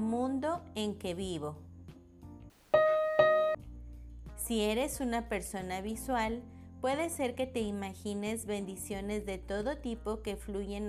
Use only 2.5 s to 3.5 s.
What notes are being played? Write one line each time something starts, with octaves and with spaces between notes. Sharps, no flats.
D#5
D#5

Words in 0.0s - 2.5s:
mundo en que vivo.